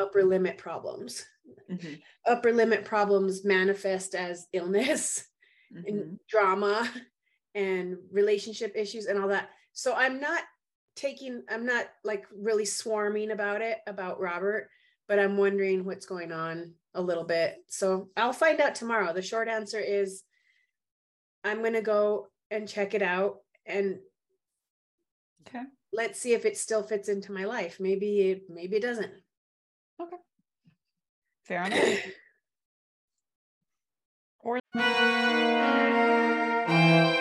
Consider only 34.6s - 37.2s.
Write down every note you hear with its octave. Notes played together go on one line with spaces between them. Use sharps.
A#3 B4 F#5 C#6
D#4 F5
C4 C#4
A#4
E3 C5 G5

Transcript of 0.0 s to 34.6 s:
upper limit problems Mhm. upper limit problems manifest as illness Mhm. and drama and relationship issues and all that so i'm not taking i'm not like really swarming about it about robert but i'm wondering what's going on a little bit so i'll find out tomorrow the short answer is i'm going to go and check it out and Okay. let's see if it still fits into my life maybe it maybe it doesn't Okay. Fair enough. or